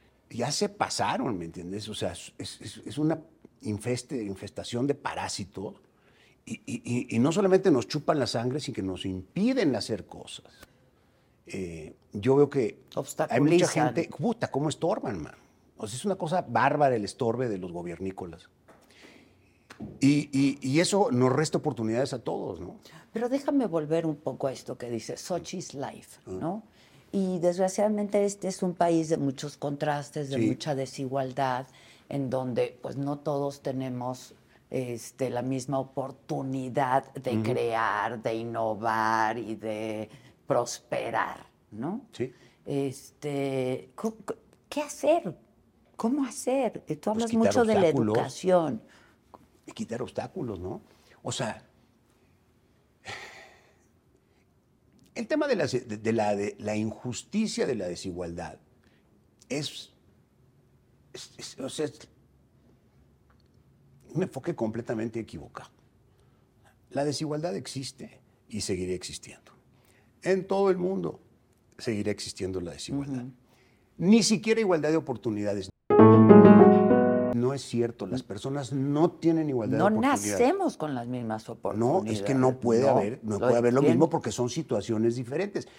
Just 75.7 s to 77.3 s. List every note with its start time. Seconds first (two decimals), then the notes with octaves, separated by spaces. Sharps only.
75.90 G#4
75.99 A2 A3 A4
76.14 A3 A4
76.29 F#3 G#3 G#4
76.45 G#3 G#4
76.59 G#3 F#4
76.90 B3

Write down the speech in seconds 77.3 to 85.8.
No es cierto. Las personas no tienen igualdad No de oportunidades. nacemos con las mismas No, oportunidades. es que no puede haber, no puede haber lo mismo porque son situaciones diferentes.